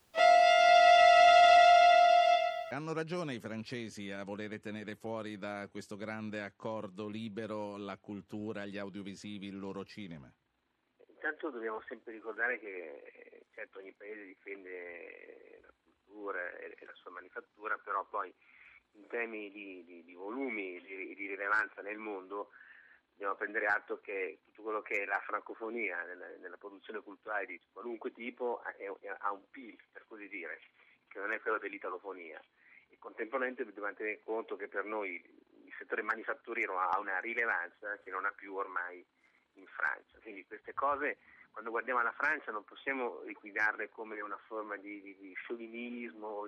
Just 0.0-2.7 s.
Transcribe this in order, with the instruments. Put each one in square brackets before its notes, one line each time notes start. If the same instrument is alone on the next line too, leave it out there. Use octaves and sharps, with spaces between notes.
[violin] E5 F5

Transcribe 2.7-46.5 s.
Hanno ragione i francesi a volere tenere fuori da questo grande accordo libero la cultura, gli audiovisivi, il loro cinema? Intanto dobbiamo sempre ricordare che certo ogni paese difende la cultura e, la sua manifattura, però poi in termini di, di, di volumi e di, di, rilevanza nel mondo dobbiamo prendere atto che tutto quello che è la francofonia nella, nella produzione culturale di qualunque tipo ha un PIL, per così dire, che non è quello dell'italofonia. E contemporaneamente dobbiamo tenere conto che per noi il settore manifatturiero ha una rilevanza che non ha più ormai in Francia. Quindi queste cose, quando guardiamo alla Francia, non possiamo liquidarle come una forma di, di, di sciovinismo o